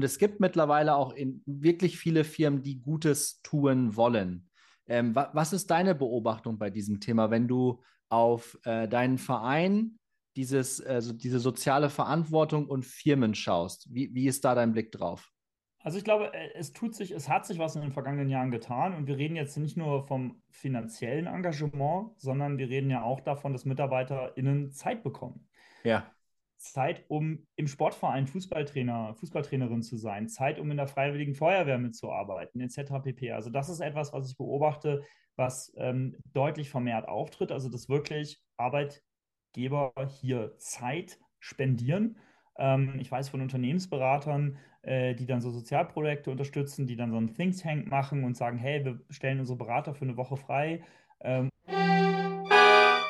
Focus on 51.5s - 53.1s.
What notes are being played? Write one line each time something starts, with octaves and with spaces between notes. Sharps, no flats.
F3 G4
B3 G4 G#4 D#5 D6